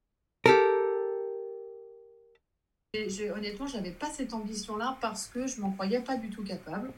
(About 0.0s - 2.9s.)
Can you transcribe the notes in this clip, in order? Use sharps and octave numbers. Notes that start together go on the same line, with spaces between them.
G4 A4 A#4